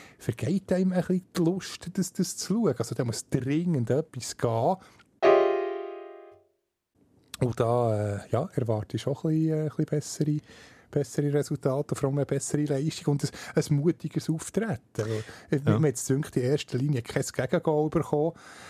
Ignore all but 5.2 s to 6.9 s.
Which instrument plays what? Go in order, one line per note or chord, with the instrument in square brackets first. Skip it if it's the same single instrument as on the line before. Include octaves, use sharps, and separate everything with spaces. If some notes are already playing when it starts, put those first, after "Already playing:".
[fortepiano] F4 G4 G#4 C#5 D#5 E5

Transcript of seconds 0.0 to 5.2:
vergeht einem ein bisschen die Lust, das, das zu schauen. Also da muss dringend etwas gehen.